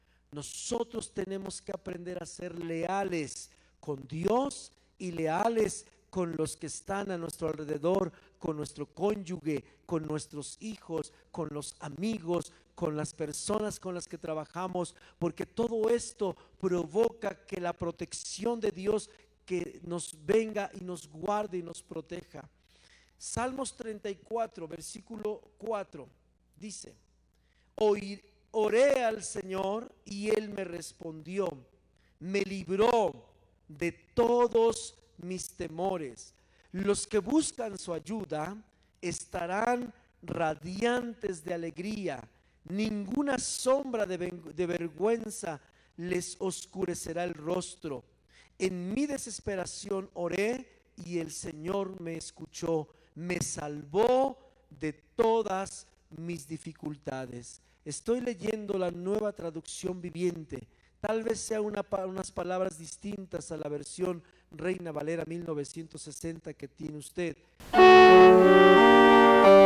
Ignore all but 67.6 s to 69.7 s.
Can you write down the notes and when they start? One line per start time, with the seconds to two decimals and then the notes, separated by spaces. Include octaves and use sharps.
67.75 A3 F#4
68.09 F#3
68.42 D4 G4
68.77 A#3
69.10 D4
69.44 G3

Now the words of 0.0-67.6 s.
Nosotros tenemos que aprender a ser leales con Dios y leales con los que están a nuestro alrededor, con nuestro cónyuge, con nuestros hijos, con los amigos, con las personas con las que trabajamos, porque todo esto provoca que la protección de Dios que nos venga y nos guarde y nos proteja. Salmos 34, versículo 4, dice, oré al Señor y Él me respondió, me libró de todos mis temores. Los que buscan su ayuda estarán radiantes de alegría. Ninguna sombra de, de vergüenza les oscurecerá el rostro. En mi desesperación oré y el Señor me escuchó, me salvó de todas mis dificultades. Estoy leyendo la nueva traducción viviente. Tal vez sea unas palabras distintas a la versión Reina Valera 1960 que tiene usted,